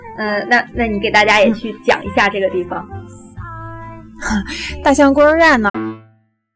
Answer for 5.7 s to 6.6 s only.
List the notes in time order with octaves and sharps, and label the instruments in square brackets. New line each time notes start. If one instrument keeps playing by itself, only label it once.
[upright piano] A2